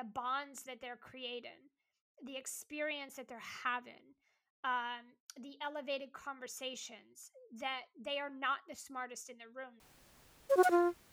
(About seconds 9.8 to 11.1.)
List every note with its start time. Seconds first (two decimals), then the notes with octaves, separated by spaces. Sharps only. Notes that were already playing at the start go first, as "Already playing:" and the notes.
10.50 C#5
10.57 F#4
10.64 F#5
10.71 F4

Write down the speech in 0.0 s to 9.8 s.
bonds that they're creating, the experience that they're having, um, the elevated conversations that they are not the smartest in the room.